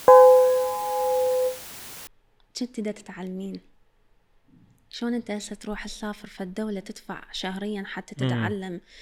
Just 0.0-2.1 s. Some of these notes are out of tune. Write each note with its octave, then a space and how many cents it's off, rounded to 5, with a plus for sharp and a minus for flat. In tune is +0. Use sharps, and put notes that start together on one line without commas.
C5 -45 G#5 +0